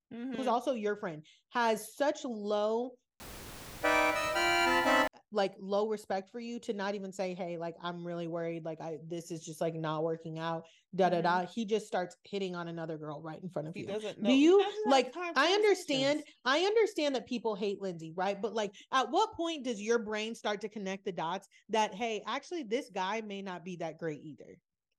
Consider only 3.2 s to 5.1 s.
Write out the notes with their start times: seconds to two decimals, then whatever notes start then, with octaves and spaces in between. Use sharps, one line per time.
3.84 D#4 B4 D5 E5 G5
4.15 D#5 E6
4.35 F4 G5 B5 F6
4.66 C4 F4 A5 B5
4.85 C4 C#4 D#4 E5 A5 B5